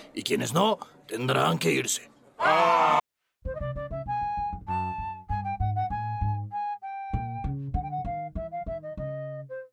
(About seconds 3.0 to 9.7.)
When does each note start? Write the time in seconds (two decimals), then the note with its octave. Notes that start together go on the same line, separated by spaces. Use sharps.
3.45 D3 C5
3.55 D#5
3.60 C3 D5
3.75 C#3 D5
3.91 C#3 E5
4.06 B2 G#5
4.21 F#2
4.37 F2
4.53 F2
4.61 G2
4.68 F#2 A5
4.98 F#2
5.29 G2 G#5
5.44 G5
5.60 G#2 F#5
5.75 F#5
5.90 A2 G#5
6.21 G#2
6.52 G#5
6.82 G5
7.13 A#2
7.44 C#3
7.74 D3 F#5
7.82 G5
7.91 F#5
8.05 D#3 F5
8.35 E3 E5
8.51 F5
8.66 D#3 E5
8.82 D#5
8.97 C#3 D#5
9.49 C5